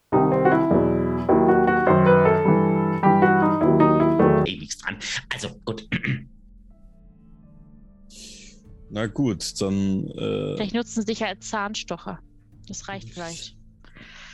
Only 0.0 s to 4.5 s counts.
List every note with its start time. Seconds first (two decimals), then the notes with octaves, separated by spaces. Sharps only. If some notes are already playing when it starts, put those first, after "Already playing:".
0.12 C2 C3 D#3 D#4
0.32 C4
0.45 F#4
0.52 E4
0.71 E2 B2 F#3
1.29 D#2 D#3 F#3 E4
1.48 F#4
1.67 F#4
1.87 F#2 D#3 F#3 C5
2.06 B4
2.25 A4
2.45 G2 E3
3.03 G2 E3 G4
3.22 F#4
3.42 D#4
3.61 D#2 D#3 F#3 E4
3.80 D#4
4.00 E4
4.19 E2 D#3 F#3 A3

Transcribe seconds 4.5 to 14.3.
eh nichts dran. Also gut. Na gut, dann äh, Vielleicht nutzen sie dich als Zahnstocher. Das reicht vielleicht.